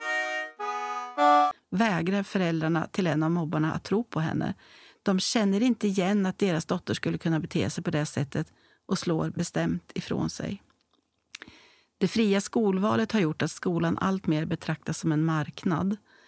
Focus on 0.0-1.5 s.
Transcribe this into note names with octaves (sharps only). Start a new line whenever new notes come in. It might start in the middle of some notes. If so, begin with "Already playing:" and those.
D#4 F#4 A#4
B3 G#4
D4 E5 F#5 G#5 D6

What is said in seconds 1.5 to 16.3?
vägrar föräldrarna till en av mobbarna att tro på henne. De känner inte igen att deras dotter skulle kunna bete sig på det sättet och slår bestämt ifrån sig. Det fria skolvalet har gjort att skolan alltmer betraktas som en marknad.